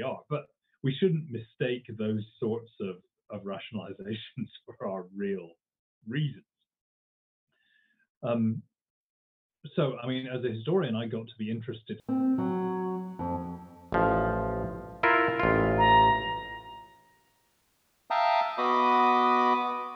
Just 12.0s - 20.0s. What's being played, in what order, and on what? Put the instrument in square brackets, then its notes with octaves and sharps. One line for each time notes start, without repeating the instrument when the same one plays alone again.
[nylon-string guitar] C4
F#3
F2
[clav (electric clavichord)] A1 F3
E4 F4 A#4
A1 F4
[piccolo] A#5
[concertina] E5 F5 G5 A5 A#5 D#6
B3 F#4 D#5 B5 D6 D#6